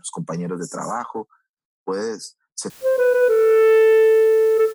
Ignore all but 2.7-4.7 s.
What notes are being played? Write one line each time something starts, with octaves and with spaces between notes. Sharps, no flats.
C5
B4
B4
A4
A4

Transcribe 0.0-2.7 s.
tus compañeros de trabajo. Se